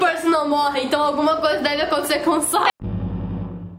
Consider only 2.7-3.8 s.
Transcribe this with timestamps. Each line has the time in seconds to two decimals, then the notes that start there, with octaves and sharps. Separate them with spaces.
2.81 G#1 F#2 F3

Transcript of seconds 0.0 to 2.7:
Percy não morre, então alguma coisa deve acontecer com o Sótão.